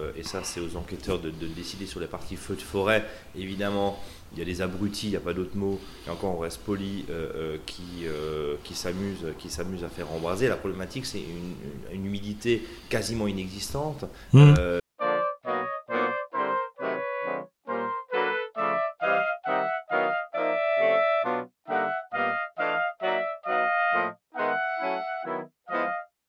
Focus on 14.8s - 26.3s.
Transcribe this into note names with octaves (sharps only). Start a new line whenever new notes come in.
D3 F3 A#3 D4 C5 D5
B2 F#3 A#3 D#4 C#5 D#5
A#2 F#3 B3 D#4 C5 D5
D3 G3 C4 E4 A#4 C5
C3 D#3 F#3 A3 B4 C#5
D3 F3 G#3 C4
A#2 G3 A#3 C#4 A#4 C5
F#3 A#3 D4 A4 B4
C#3 F3 A3 D5 E5
E3 G3 C4 D#5 F5
D#3 G3 C4 D#4 E5 F#5
D#3 F#3 B3 E4 D#5 F5
F3 A#3 D#4 D5 E5
C3 F3 A3 C#4
B2 F#3 B3 D4 F4
D3 G3 A#3 D#4 E5 F#5
A#2 G3 B3 D#5 F5
E3 A3 D4 F4 D#5 F5
F#3 A#3 D#4 D5 E5
F#3 B3 D#4 D#5 F5
A2 F3 A#3
D#3 G#3 B3 D#4 E5 F#5
F#3 A3 C#4 E4
D#3 F#3 B3 E4
F3 G#3 B3 E4 D#5 F5